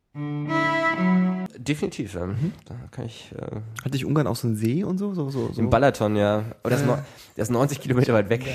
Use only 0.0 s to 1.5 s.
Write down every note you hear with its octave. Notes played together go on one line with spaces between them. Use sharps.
D3
E4
F#3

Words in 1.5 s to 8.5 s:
Definitiv, ja. Da kann ich. Äh, Hatte ich Ungarn auch so einen See und so? so, so, so. Im Balaton, ja. Aber das ist, noch, der ist 90 Kilometer weit weg.